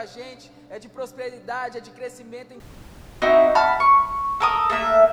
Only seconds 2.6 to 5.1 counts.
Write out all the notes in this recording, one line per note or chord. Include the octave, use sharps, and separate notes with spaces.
C4 D#4 E4 F#4
F#5 A5 B5 F6
C#6
A4 A#4 D#6
A3 A#3 E5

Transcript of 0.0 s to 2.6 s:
gente, é de prosperidade, é de crescimento em